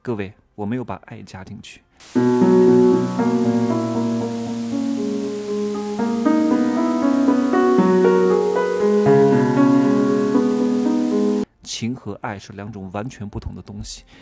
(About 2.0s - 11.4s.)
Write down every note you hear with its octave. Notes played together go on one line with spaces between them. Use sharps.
B2
F#3
B2
B2
A#3
A#2
E4
A#3
A#3
A#3
C#4
G#3
G#3
G#3
G#4
A#3
D#4
B3
E4
C#4
B3
F#4
F#3
A#4
G#4
B4
G#3
C#3
B2
C#4
G#3
G#3
B3
B3
D#4
G#3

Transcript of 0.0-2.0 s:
各位，我没有把爱加进去。